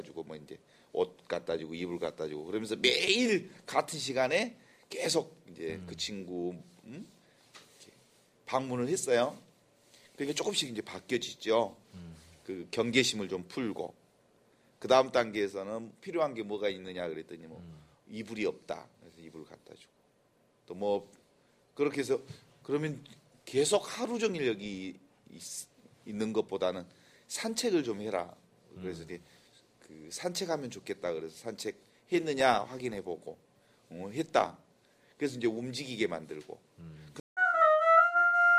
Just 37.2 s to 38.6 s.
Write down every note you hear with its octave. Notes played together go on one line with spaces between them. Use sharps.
F#5
F5
E5
D#5
E5
F5
F5
F5